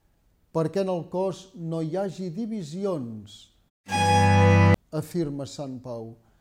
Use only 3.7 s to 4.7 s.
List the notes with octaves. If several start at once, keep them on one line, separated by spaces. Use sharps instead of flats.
G2 E3 G3 B3 G#5